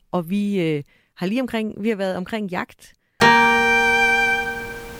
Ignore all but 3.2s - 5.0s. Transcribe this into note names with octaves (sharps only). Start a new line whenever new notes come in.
A#3 G5